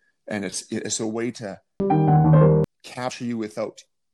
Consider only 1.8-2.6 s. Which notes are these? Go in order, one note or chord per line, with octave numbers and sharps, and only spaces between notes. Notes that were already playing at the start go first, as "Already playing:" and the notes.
Already playing: G3
D#3 G5
D#2 F#5
D#2
C5
G3 A#4